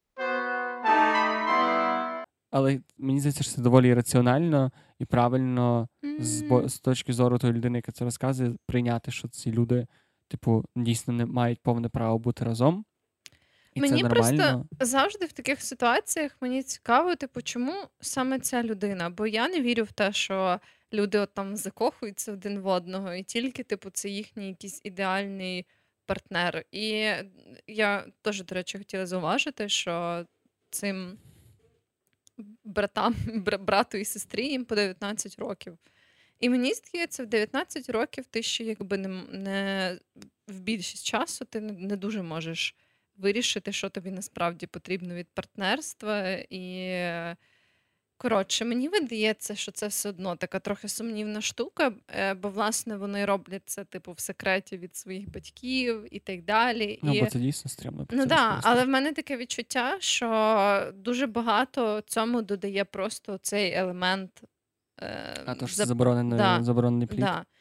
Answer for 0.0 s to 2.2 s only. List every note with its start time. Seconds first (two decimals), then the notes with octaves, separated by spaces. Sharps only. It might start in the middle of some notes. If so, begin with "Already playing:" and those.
0.18 B3 F#4 C5
0.83 A3 D#4 G4 A5
1.15 B5
1.47 G3 B3 E4 C6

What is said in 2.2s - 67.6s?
але мені здається, що це доволі раціонально і правильно з, бо- з точки зору тої людини, яка це розказує, прийняти, що ці люди, типу, дійсно не мають повне право бути разом. І Мені це просто завжди в таких ситуаціях мені цікаво, типу, чому саме ця людина? Бо я не вірю в те, що люди от там закохуються один в одного, і тільки, типу, це їхній якийсь ідеальний партнер. І я теж, до речі, хотіла зауважити, що цим братам, бра- брату і сестрі їм по 19 років. І мені здається, в 19 років ти ще якби не, не в більшість часу ти не дуже можеш вирішити, що тобі насправді потрібно від партнерства. І коротше, мені видається, що це все одно така трохи сумнівна штука, е, бо власне вони роблять це типу в секреті від своїх батьків і так далі. Ну, і... бо це дійсно стрімно. Ну так, да, але в мене таке відчуття, що дуже багато цьому додає просто цей елемент. Е, А то ж за- це заборонений, да, заборонений плід. Да.